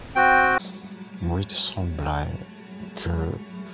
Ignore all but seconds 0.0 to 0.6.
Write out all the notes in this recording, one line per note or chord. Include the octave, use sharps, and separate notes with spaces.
C4 F#4 G5